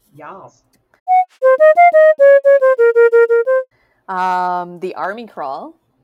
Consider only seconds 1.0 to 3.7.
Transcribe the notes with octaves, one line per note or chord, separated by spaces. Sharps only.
F#5
C5
D#5
F5
D#5
C#5
C#5
C5
A#4
A#4
A#4
A#4
C5